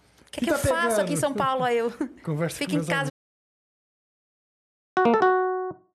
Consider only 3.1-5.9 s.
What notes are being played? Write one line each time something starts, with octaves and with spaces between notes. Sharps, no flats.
F#4
A#3
A4
F#4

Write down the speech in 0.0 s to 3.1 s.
O que, é Que que eu tá faço pegando? aqui em São Paulo? Aí eu Conversa fico em casa, amigos.